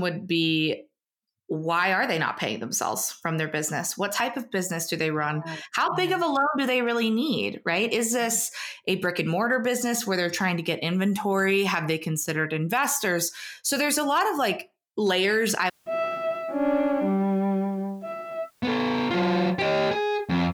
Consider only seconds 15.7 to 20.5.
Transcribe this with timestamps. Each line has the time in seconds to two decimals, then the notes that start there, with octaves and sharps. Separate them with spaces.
15.89 E5
16.51 C#4 D4
17.05 G3
18.03 E5
18.63 B3 A4
19.10 F#3 F4
19.59 G4 D#5
19.91 G#4
20.29 F2